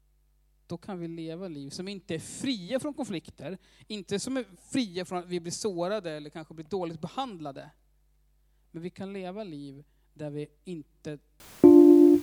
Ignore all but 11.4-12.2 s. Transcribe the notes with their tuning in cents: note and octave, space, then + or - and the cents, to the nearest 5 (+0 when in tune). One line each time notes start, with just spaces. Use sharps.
D4 +0 F4 +0